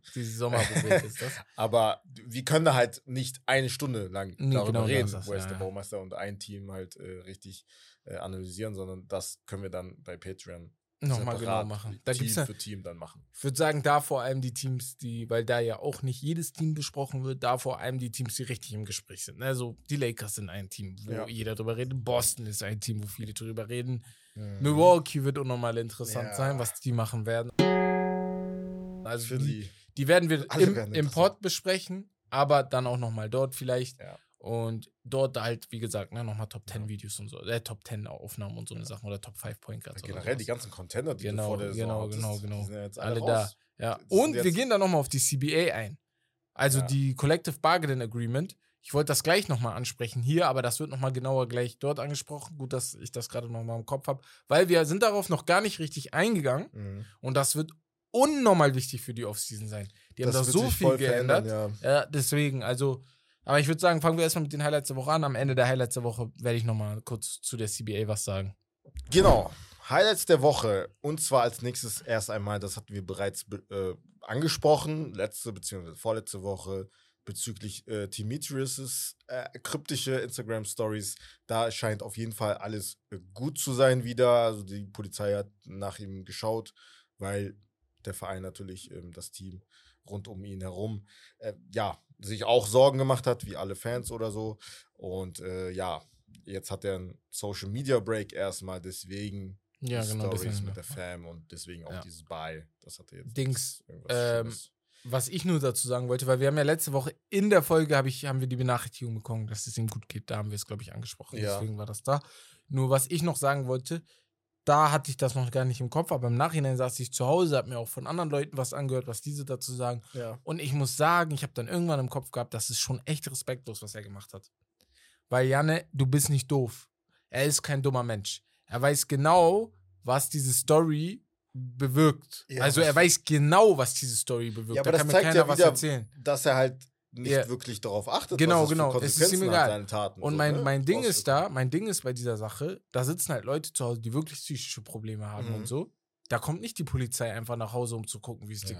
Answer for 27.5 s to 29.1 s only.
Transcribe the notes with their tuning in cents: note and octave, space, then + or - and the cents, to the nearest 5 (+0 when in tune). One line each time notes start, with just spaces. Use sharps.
F#3 +0 G#4 -15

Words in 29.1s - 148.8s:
Also die, die werden wir Alle im, werden im. Pod besprechen, aber dann auch nochmal dort vielleicht. Ja. Und dort halt, wie gesagt, ne, nochmal Top 10 Videos und so, äh, Top 10 Aufnahmen und so eine Sachen oder Top 5 Point Guards. oder Generell die ganzen Contender, die Genau, du vor der Saison genau, hattest, genau, genau. ja alle alle, da. Ja, und wir gehen dann nochmal auf die CBA ein. Also Ja. die Collective Bargaining Agreement. Ich wollte das gleich nochmal ansprechen hier, aber das wird nochmal genauer gleich dort angesprochen. Gut, dass ich das gerade nochmal im Kopf habe, weil wir sind darauf noch gar nicht richtig eingegangen Mhm. und das wird unnormal wichtig für die Offseason sein. Die haben da so viel geändert. Ja. Ja, deswegen, also, aber ich würde sagen, fangen wir erstmal mit den Highlights der Woche an. Am Ende der Highlights der Woche werde ich nochmal kurz zu der CBA was sagen. Genau. Highlights der Woche. Und zwar als nächstes erst einmal, das hatten wir bereits be- äh, angesprochen, letzte bzw. vorletzte Woche bezüglich äh, Demetrius' äh, kryptische Instagram-Stories. Da scheint auf jeden Fall alles äh, gut zu sein wieder. Also die Polizei hat nach ihm geschaut, weil der Verein natürlich ähm, das Team rund um ihn herum äh, ja sich auch Sorgen gemacht hat, wie alle Fans oder so. Und äh, ja, jetzt hat er einen Social Media Break erstmal, deswegen Ja, die genau. Stories deswegen. mit der Fam und deswegen auch Ja. dieses Buy. Das hat er jetzt Dings, ähm. Was ich nur dazu sagen wollte, weil wir haben ja letzte Woche in der Folge hab ich, haben wir die Benachrichtigung bekommen, dass es ihm gut geht. Da haben wir es, glaube ich, angesprochen. Ja. Deswegen war das da. Nur was ich noch sagen wollte, da hatte ich das noch gar nicht im Kopf, aber im Nachhinein saß ich zu Hause, habe mir auch von anderen Leuten was angehört, was diese dazu sagen. Ja. Und ich muss sagen, ich habe dann irgendwann im Kopf gehabt, das ist schon echt respektlos, was er gemacht hat. Weil Janne, du bist nicht doof. Er ist kein dummer Mensch. Er weiß genau, was diese Story bewirkt. Ja, also was- er weiß genau, was diese Story bewirkt. Ja, aber da das kann mir zeigt keiner ja was wieder, erzählen. dass er halt nicht Ja. wirklich darauf achtet, Genau, was es genau. Es ist ihm egal. Taten. Und so, mein, ne? mein Ding ist da, mein Ding ist bei dieser Sache, da sitzen halt Leute zu Hause, die wirklich psychische Probleme haben Mhm. und so. Da kommt nicht die Polizei einfach nach Hause, um zu gucken, wie es dir Ja.